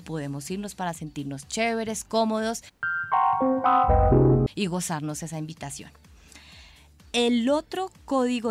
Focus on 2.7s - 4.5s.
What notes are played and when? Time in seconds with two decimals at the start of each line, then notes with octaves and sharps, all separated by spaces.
2.83 F6 G6
3.12 F#5 G5 A#5 C6 C#6
3.41 C4 C5
3.64 F#5 G5 B5 C6 D#6 E6
3.88 G1 C#2 F#2 B4 D#5 G5
4.11 C3 A#3 D4 E4 F#4 G#4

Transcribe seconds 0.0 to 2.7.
podemos irnos para sentirnos chéveres, cómodos